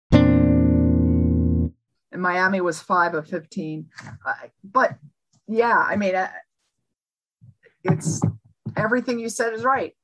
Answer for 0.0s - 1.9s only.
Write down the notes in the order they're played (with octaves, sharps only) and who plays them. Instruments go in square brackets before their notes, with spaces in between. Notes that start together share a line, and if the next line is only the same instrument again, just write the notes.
[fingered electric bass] E2 A#2 C4 D4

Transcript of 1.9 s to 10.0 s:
and Miami was five of 15. Uh, but yeah, I mean, uh, it's everything you said is right.